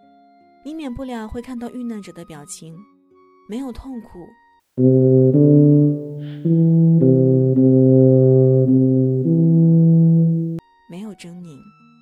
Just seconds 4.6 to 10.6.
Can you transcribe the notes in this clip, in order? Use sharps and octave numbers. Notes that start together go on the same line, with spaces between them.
C3
D3
E3
C3
C3
C3
E3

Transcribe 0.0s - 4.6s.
你免不了会看到遇难者的表情，没有痛苦，